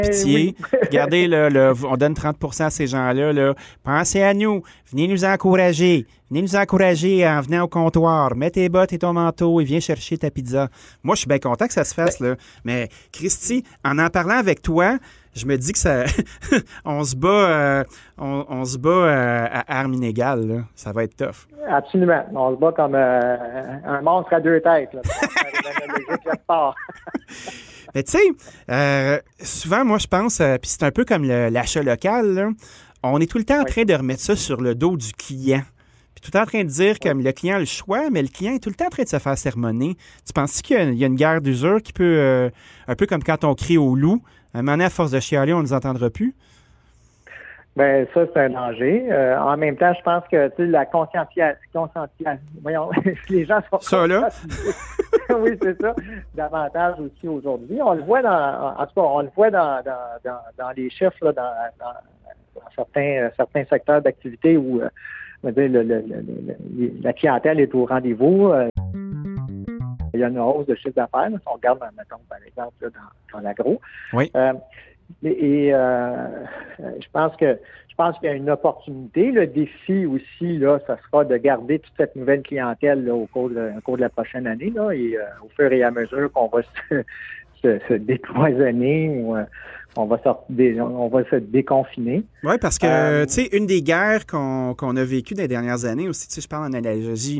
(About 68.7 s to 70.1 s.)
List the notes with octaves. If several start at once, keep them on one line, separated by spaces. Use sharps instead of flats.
F#2
G3
D3
G3
C3
G2
A#3
B2
D#2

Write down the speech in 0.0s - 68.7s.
ben pitié. Regardez, là, on donne 30% à ces gens-là. Là. Pensez à nous. Venez nous encourager. Venez nous encourager en venant au comptoir. Mets tes bottes et ton manteau et viens chercher ta pizza. Moi, je suis bien content que ça se fasse, là. Mais, Christy, en en parlant avec toi, je me dis que ça. on se bat, euh, on, se bat euh, à armes inégales, là. Ça va être tough. Absolument. On se bat comme euh, un monstre à deux têtes, là. Mais tu sais, souvent, moi, je pense, puis c'est un peu comme l'achat local, là, on est tout le temps en train de remettre ça sur le dos du client. Puis tout le temps en train de dire que le client a le choix, mais le client est tout le temps en train de se faire sermonner. Tu penses qu'il y, a une guerre d'usure qui peut, euh, un peu comme quand on crie au loup, à un moment donné, à force de chialer, on ne nous entendra plus? Ben ça, c'est un danger. Euh, en même temps, je pense que la conscientisation, voyons, les gens sont ça là. oui, c'est ça. Davantage aussi aujourd'hui. On le voit dans, en tout cas, on le voit dans, dans, dans, les chiffres là, dans, dans, certains certains secteurs d'activité où euh, la clientèle est au rendez-vous. Euh,